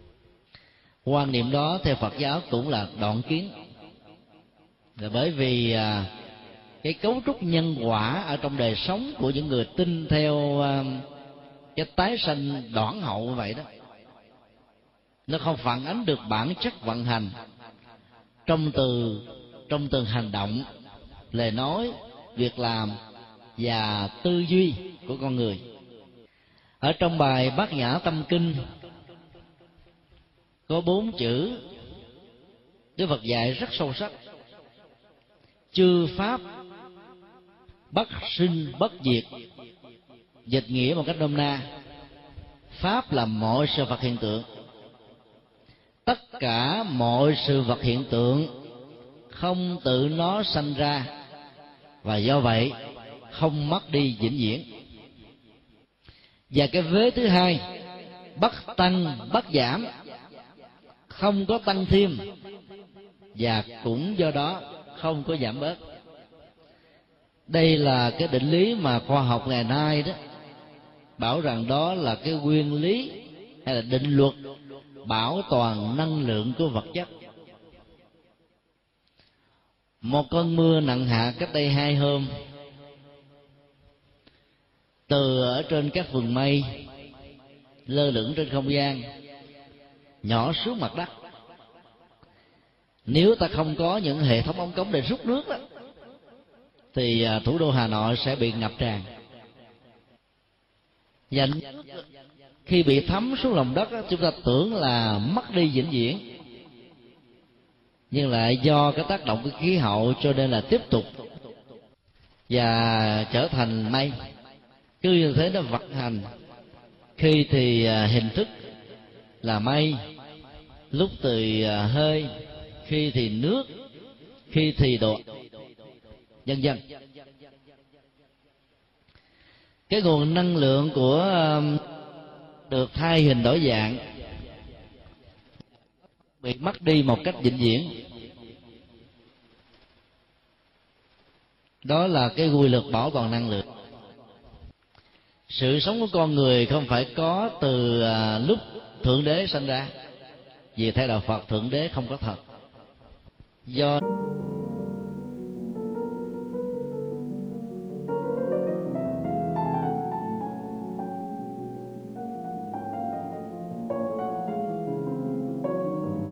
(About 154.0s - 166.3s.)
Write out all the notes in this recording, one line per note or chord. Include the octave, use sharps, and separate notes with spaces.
G3 A#4
D3
F2
A#3
G3
D3
B3
F#3
A#2
A#2 A4
B3 A#4
F#3 A#4
B3 A#4
G3 B4
D3 A#4
D3 A4
B3
G3
A#3
F#3
D3
C#4 A#4
B4
A#3
C5
F#3 D5
E3 D#5
C3
E5
E2
G#3 F5
E3
A5
C3 G#5
G5
A3 F#5
F#3
A5
A2
C#4 G#5
A3
F#3
C#4 G5
G#3
B2
B2
C#4
G#3
A#3 F#5
F3
F#5
G#2
C#4 G5
A#3 F5
F3 D#5
A3 D#5
F3
A#2
A#2 C#5
A3
F#5
F3
G#3 F5
E3
C#3
C4
G#3
E3
F#3 C#5
D#3
G2